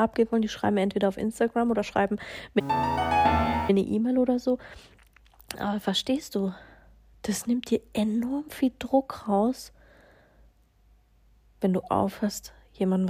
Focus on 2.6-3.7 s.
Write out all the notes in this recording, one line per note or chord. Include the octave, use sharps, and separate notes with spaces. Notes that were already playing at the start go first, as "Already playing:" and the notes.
Already playing: C#3
E2 A5
A#5
E2 F#5
G#5
D#2 A5
A#5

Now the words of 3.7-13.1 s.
eine E-Mail oder so. Aber verstehst du, das nimmt dir enorm viel Druck raus, wenn du aufhörst, jemandem